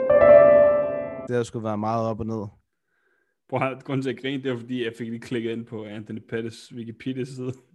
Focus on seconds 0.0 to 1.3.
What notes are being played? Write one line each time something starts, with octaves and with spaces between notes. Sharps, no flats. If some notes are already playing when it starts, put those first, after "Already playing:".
Already playing: C5
D5
E5
D5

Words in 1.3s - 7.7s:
Det har sgu været meget op og ned. Prøv at grunden til at grine, det var fordi, jeg fik lige klikket ind på Anthony Pettis Wikipedia-side.